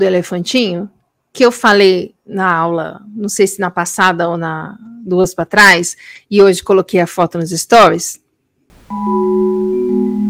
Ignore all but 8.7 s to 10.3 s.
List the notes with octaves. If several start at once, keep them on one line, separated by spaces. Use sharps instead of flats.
G#3 B5
F#4
G#3
F#4
F#4
B3
G#3
G#3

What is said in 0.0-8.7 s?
elefantinho? que eu falei na aula, não sei se na passada ou na duas para trás, e hoje coloquei a foto nos stories.